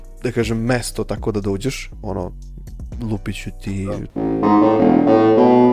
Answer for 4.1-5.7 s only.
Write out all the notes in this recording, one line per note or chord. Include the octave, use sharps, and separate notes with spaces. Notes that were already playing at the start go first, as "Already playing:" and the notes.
A1
G#2
A2
E1
A2
B2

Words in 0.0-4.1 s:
da kažem, mesto tako da dođeš, ono, Lupiću ti, da.